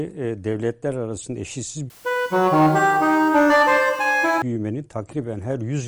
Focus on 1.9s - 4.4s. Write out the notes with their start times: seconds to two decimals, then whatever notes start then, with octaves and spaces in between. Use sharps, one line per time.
2.06 B4
2.32 F#3
2.52 D#3
2.75 G4
3.01 D#4
3.34 D4
3.50 D5
3.67 C5
4.00 G#5
4.24 E4